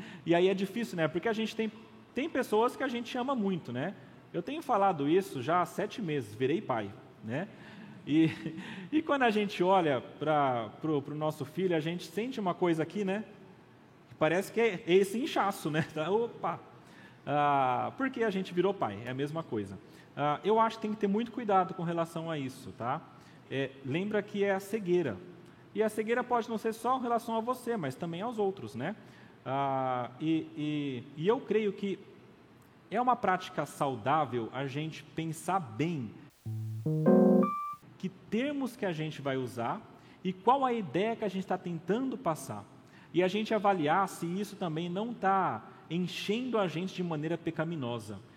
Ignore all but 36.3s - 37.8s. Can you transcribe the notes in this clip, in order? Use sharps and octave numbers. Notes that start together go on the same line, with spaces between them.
A2
D#3
F#3 G#3 B3 F#4 A#4 C5
D6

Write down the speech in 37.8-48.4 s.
que termos que a gente vai usar e qual a ideia que a gente está tentando passar. E a gente avaliar se isso também não está enchendo a gente de maneira pecaminosa.